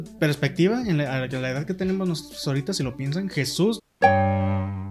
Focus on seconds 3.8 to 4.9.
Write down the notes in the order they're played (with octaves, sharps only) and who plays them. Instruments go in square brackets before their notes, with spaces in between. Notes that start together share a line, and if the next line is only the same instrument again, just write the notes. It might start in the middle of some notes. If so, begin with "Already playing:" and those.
[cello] G2 [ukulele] C#5 G5